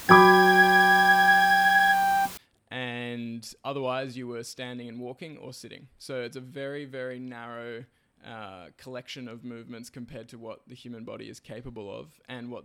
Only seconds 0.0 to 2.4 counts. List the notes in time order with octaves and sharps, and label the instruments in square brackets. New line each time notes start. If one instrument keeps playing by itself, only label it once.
[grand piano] F#3 B5 D6 [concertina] G5 [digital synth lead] G#6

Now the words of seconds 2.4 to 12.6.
And otherwise, you were standing and walking or sitting. So it's a very very narrow. Uh, collection of movements compared to what the human body is capable of and what